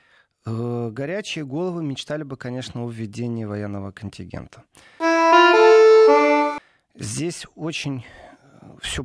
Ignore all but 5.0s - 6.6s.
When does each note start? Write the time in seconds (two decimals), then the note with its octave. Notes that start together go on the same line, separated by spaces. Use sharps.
5.01 E4
5.32 F4
5.53 A4
6.08 D4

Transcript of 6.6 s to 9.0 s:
Здесь очень э, все